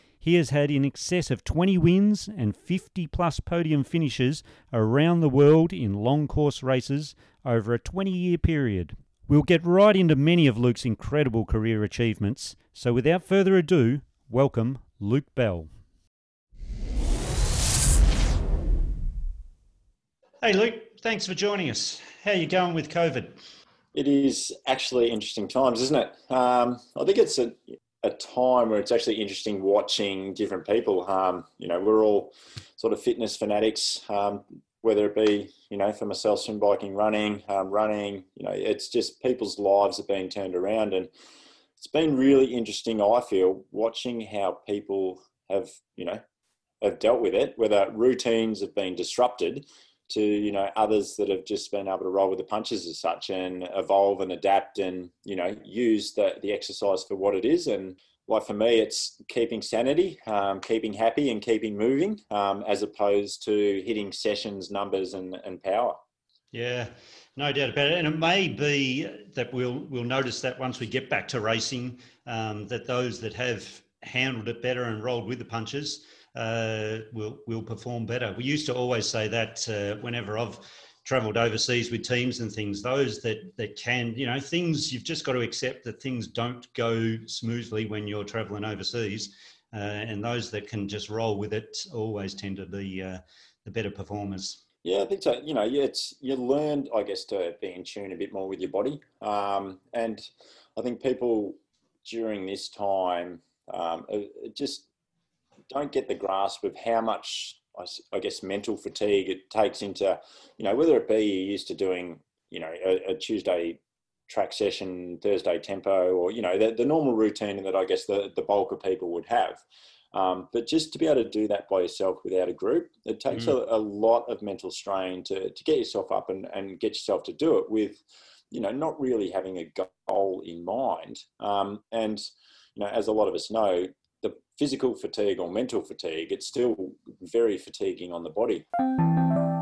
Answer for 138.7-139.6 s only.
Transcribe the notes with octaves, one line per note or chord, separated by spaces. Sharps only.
F5
C4 G5
E3 A5
C4 G5
E5
E3 D5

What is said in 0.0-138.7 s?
he has had in excess of 20 wins and 50 plus podium finishes around the world in long course races over a 20 year period. We'll get right into many of Luke's incredible career achievements, so without further ado, welcome Luke Bell. Hey Luke, thanks for joining us. How are you going with COVID? It is actually interesting times, isn't it? Um, I think it's a, a time where it's actually interesting watching different people. Um, you know, we're all sort of fitness fanatics, um, whether it be, you know, for myself, swim biking, running, um, running, you know, it's just people's lives are being turned around. And it's been really interesting, I feel, watching how people have, you know, have dealt with it, whether routines have been disrupted to you know others that have just been able to roll with the punches as such and evolve and adapt and you know use the, the exercise for what it is. And like for me it's keeping sanity um, keeping happy and keeping moving um, as opposed to hitting sessions numbers and, and power. Yeah no doubt about it. And it may be that we'll we'll notice that once we get back to racing um, that those that have handled it better and rolled with the punches uh, will will perform better. We used to always say that uh, whenever I've travelled overseas with teams and things, those that that can, you know, things you've just got to accept that things don't go smoothly when you're travelling overseas, uh, and those that can just roll with it always tend to be uh, the better performers. Yeah, I think so. You know, it's you learned, I guess, to be in tune a bit more with your body, um, and I think people during this time um, just don't get the grasp of how much, I, guess, mental fatigue it takes into, you know, whether it be you're used to doing, you know, a, a Tuesday track session, Thursday tempo, or, you know, the, the normal routine that I guess the, the bulk of people would have. Um, but just to be able to do that by yourself without a group, it takes mm. a, a, lot of mental strain to, to get yourself up and, and get yourself to do it with you know, not really having a goal in mind. Um, and, you know, as a lot of us know, the physical fatigue or mental fatigue, it's still very fatiguing on the body.